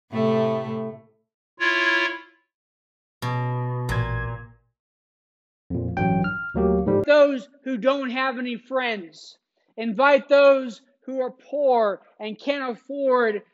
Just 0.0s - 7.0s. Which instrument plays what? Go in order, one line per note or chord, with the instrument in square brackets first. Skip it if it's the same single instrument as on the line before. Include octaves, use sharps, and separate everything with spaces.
[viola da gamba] A2 C3 A3
[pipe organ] E4 F4 C#5
[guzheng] B2
[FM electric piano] A1 G#6 [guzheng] A#2
[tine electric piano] F2 A#2
A1 G2 F#3 G5
F6
D2 F#3 A#3 G4
G#2 D3 F3 G3